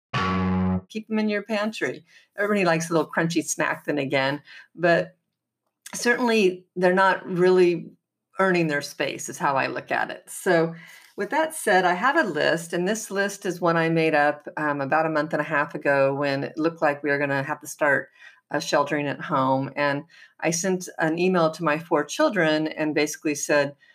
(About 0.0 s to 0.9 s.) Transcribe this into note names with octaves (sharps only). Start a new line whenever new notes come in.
C2 F#2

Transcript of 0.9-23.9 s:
Keep them in your pantry. Everybody likes a little crunchy snack then again, but certainly they're not really earning their space is how I look at it. So with that said, I have a list, and this list is one I made up um, about a month and a half ago when it looked like we were going to have to start uh, sheltering at home. And I sent an email to my four children and basically said,